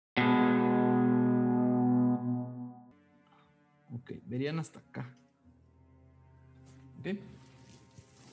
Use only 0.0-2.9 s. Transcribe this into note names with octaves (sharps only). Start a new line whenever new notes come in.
B2 G#3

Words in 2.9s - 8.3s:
Ok, verían hasta acá. Ok.